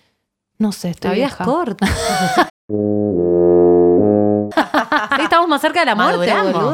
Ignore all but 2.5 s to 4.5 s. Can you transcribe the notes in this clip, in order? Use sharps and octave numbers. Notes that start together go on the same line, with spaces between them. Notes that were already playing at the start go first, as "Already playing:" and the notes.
G#2
F2
G#2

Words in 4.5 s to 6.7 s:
Sí, estamos más cerca de la muerte, Maduramos,